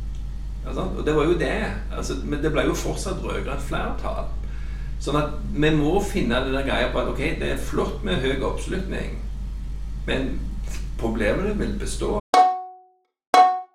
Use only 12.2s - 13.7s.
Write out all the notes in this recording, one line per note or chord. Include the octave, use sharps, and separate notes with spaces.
F#4
F#4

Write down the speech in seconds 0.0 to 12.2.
Og det var jo det. Altså, men det ble jo fortsatt rød-grønt flertall. Sånn at vi må finne det der greia på at ok, det er flott med høy oppslutning, men problemene vil bestå.